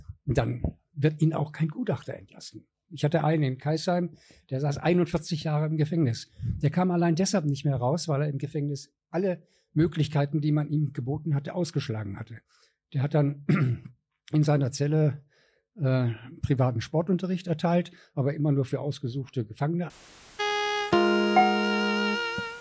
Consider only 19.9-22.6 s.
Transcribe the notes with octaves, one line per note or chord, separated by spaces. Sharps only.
G#4
G#3 F4 A#4
F#5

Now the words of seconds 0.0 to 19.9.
dann wird ihn auch kein Gutachter entlassen. Ich hatte einen in Kaisheim, der saß 41 Jahre im Gefängnis. Der kam allein deshalb nicht mehr raus, weil er im Gefängnis alle Möglichkeiten, die man ihm geboten hatte, ausgeschlagen hatte. Der hat dann in seiner Zelle äh, privaten Sportunterricht erteilt, aber immer nur für ausgesuchte Gefangene.